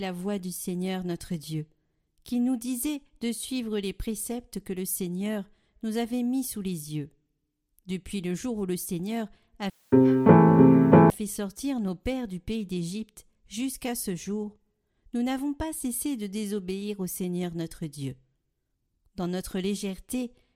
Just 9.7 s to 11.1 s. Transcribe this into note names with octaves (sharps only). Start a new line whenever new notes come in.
C3
E3 A3
C3
E3 A3